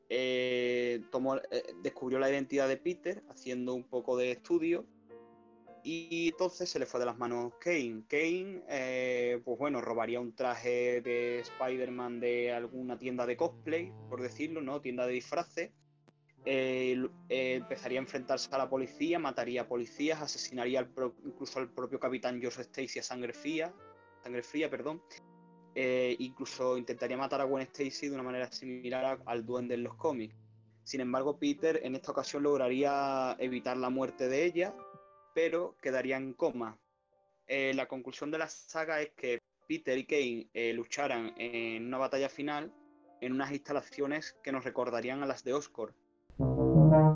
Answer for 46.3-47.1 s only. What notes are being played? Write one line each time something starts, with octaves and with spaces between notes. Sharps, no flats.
C2
C2
D#2
D#3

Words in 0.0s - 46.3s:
eh, eh, descubrió la identidad de Peter haciendo un poco de estudio Y entonces se le fue de las manos Kane. Kane, eh, pues bueno, robaría un traje de Spider-Man de alguna tienda de cosplay, por decirlo, ¿no? Tienda de disfraces. Empezaría a enfrentarse a la policía, mataría a policías, asesinaría incluso al propio capitán George Stacy a sangre fría, sangre fría, perdón. Eh, incluso intentaría matar a Gwen Stacy de una manera similar al duende en los cómics. Sin embargo, Peter en esta ocasión lograría evitar la muerte de ella, pero quedaría en coma. Eh, la conclusión de la saga es que Peter y Kane eh, lucharan en una batalla final en unas instalaciones que nos recordarían a las de Oscorp.